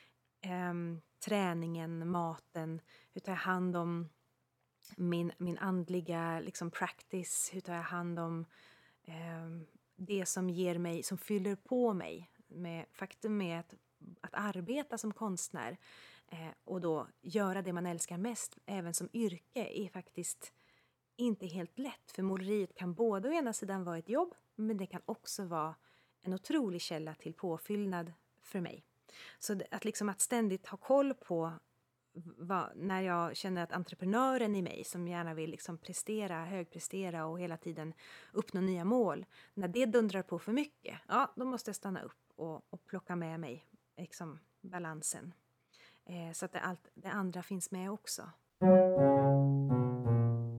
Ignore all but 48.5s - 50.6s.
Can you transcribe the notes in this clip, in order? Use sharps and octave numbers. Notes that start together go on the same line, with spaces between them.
F#3
C#3
B2
A#2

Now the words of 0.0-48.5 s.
eh, träningen, maten? Hur tar jag hand om min, min andliga liksom, practice? Hur tar jag hand om eh, det som ger mig, som fyller på mig? Med, faktum är att, att arbeta som konstnär eh, och då göra det man älskar mest, även som yrke, är faktiskt inte helt lätt. För måleriet kan både å ena sidan vara ett jobb, men det kan också vara en otrolig källa till påfyllnad för mig. Så att, liksom att ständigt ha koll på vad, när jag känner att entreprenören i mig som gärna vill liksom prestera, högprestera och hela tiden uppnå nya mål, när det dundrar på för mycket, ja, då måste jag stanna upp och, och plocka med mig liksom, balansen. Eh, så att det, allt det andra finns med också.